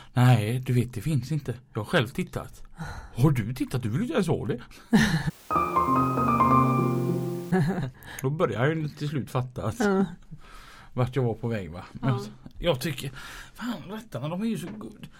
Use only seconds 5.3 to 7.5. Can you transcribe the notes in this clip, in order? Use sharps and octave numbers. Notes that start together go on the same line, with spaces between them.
D#6
F3 D6
C6
C3
D#6
A#3 D#6
D6
C6
C3 D6
F3
F3